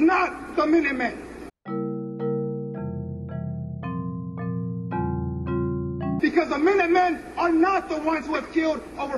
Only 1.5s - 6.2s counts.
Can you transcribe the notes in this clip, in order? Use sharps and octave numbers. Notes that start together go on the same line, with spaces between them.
C#3 G3 A#3 E4 A#4
C#3 G3 A#3 E4 A#4
F2 C3 E3 G3
F2 C3 E3 G3
A#2 F3 C4
A#2 F3 C4
E2 C#3 G3 C4 F4
E2 C#3 G3 C4 F4
E3 G3 C#4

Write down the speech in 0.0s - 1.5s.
not the Minutemen.